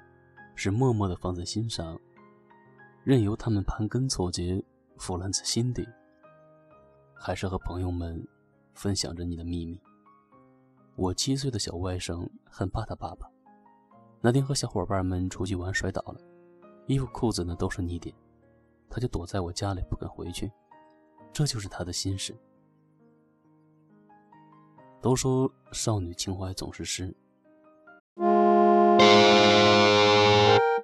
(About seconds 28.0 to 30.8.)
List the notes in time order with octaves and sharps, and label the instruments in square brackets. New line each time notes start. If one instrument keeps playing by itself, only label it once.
[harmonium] G#3 F4
[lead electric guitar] G#4 C5
[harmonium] A#4 G5